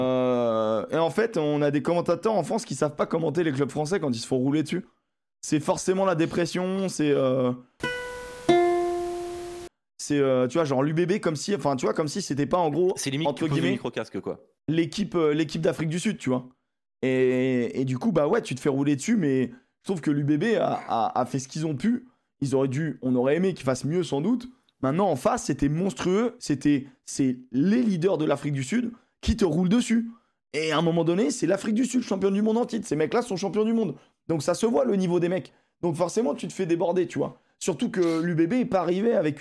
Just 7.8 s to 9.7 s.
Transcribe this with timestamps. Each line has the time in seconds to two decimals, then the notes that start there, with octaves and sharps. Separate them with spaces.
7.83 B4
8.49 F4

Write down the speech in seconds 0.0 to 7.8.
Euh, et en fait, on a des commentateurs en France qui savent pas commenter les clubs français quand ils se font rouler dessus. C'est forcément la dépression, c'est. Euh,